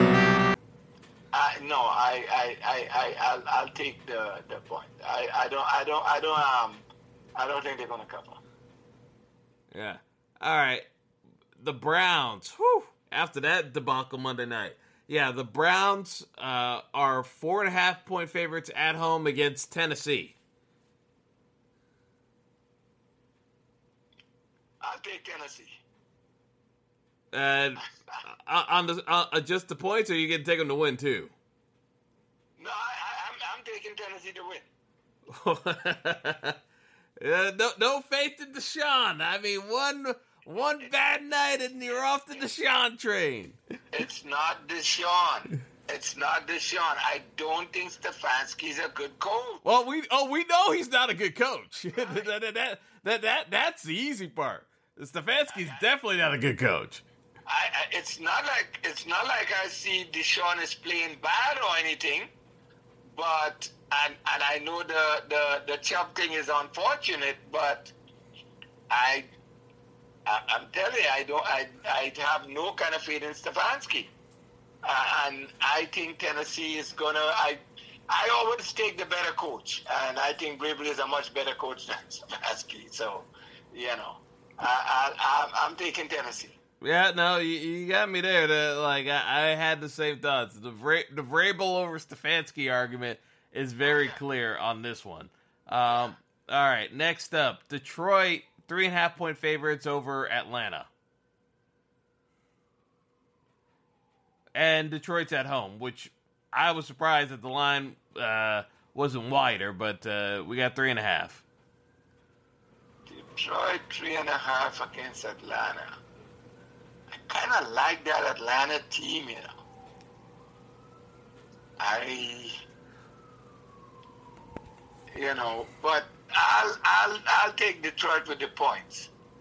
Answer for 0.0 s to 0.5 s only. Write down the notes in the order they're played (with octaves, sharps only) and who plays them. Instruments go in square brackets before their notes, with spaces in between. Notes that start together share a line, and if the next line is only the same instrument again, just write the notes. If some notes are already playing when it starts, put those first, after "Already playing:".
Already playing: [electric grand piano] C2 B2 F#3 B3
[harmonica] G4
G4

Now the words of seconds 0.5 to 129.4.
Uh, no, I, I, I, I, I'll, I'll take the, the point. I, I don't, I don't, I don't, um, I don't think they're gonna cover. Yeah. All right. The Browns. Whew. After that debacle Monday night. Yeah, the Browns uh, are four and a half point favorites at home against Tennessee. I'll take Tennessee. And uh, on the uh, just the points, or you can take them to win too. No, I, I, I'm, I'm taking Tennessee to win. yeah, no, no faith in Deshaun. I mean, one one bad night and you're off the Deshaun train. It's not Deshaun. It's not Deshaun. I don't think Stefanski's a good coach. Well, we oh we know he's not a good coach. that, that, that, that, that that's the easy part. Stefanski's definitely not a good coach. I, I, it's not like it's not like I see Deshaun is playing bad or anything, but and and I know the the the Chubb thing is unfortunate, but I, I I'm telling you, I don't I I have no kind of faith in Stefanski, uh, and I think Tennessee is gonna I. I always take the better coach, and I think Vrabel is a much better coach than Stefanski. So, you know, I, I, I'm taking Tennessee. Yeah, no, you, you got me there. The, like I, I, had the same thoughts. The Vra- the Vrabel over Stefanski argument is very clear on this one. Um, all right, next up, Detroit three and a half point favorites over Atlanta, and Detroit's at home, which I was surprised that the line uh, wasn't wider, but uh, we got three and a half. Detroit three and a half against Atlanta. I kind of like that Atlanta team, you know. I, you know, but I'll I'll I'll take Detroit with the points.